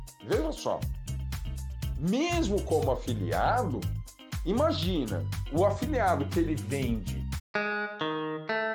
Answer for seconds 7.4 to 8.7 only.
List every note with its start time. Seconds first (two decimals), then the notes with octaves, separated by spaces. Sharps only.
7.55 G#3
8.01 D#3
8.49 A3